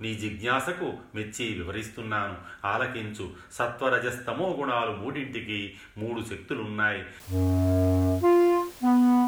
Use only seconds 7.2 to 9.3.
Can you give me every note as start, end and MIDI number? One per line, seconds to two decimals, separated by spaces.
7.29 8.16 42
8.23 8.64 65
8.82 9.25 59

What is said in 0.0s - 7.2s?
నీ జిజ్ఞాసకు మెచ్చి వివరిస్తున్నాను. ఆలకించు. సత్వరజస్తమో గుణాలు మూడింటికి మూడు శక్తులున్నాయి.